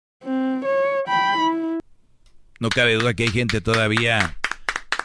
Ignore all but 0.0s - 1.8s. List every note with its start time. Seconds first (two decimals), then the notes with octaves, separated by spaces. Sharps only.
0.24 C4
0.65 C#5
1.08 G5 B5
1.38 E4